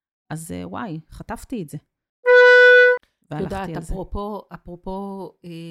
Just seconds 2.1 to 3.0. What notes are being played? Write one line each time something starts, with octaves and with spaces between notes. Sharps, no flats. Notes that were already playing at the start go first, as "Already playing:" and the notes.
B4